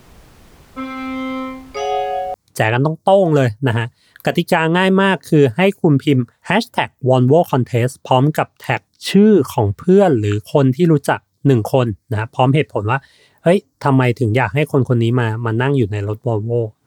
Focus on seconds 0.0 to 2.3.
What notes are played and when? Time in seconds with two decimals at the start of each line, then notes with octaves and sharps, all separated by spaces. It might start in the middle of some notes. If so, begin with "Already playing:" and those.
0.76 C4
1.75 G#4 C#5 F5 F#5